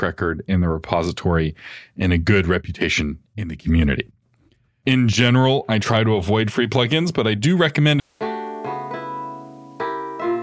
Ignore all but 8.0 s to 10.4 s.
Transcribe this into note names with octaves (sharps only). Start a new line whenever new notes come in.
A3 D4 F#4 G4
C#3 B3 F#4
E4 B4
E4 G4 A#4
A#2 F4 E5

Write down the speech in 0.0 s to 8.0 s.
record in the repository and a good reputation in the community. In general, I try to avoid free plugins, but I do recommend